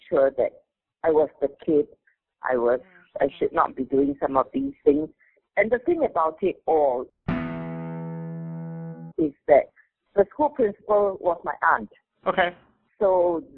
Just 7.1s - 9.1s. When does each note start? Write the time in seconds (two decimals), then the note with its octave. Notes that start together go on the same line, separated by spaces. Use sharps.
7.28 E3 B3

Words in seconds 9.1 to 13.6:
is that the school principal was my aunt. Okay. So